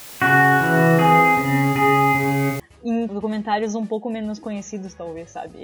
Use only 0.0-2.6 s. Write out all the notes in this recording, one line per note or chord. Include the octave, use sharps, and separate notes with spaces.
C#3 F#4
E3
C4 G#4
C#3
C#3 G#4
C#3